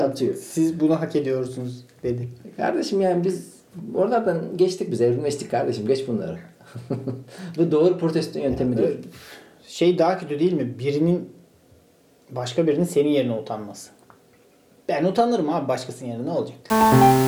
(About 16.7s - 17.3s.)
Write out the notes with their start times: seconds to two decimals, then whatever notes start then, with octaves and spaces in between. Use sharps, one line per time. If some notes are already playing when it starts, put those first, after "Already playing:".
Already playing: A3
16.81 A5
16.92 C3
17.01 G5